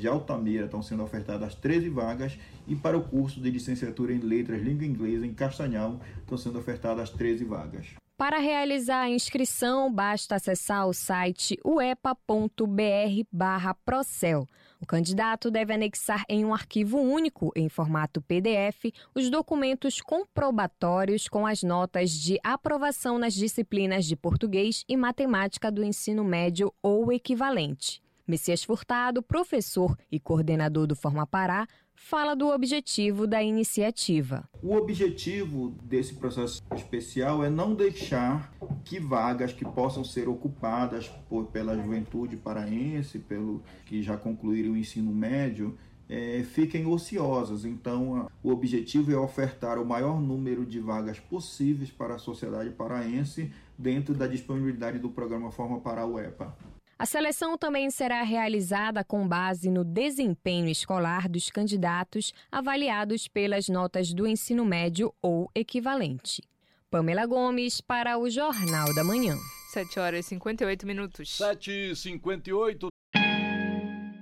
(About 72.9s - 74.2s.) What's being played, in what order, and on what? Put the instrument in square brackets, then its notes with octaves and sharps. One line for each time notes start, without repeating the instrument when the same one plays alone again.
[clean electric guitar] F#2 G#3 G#5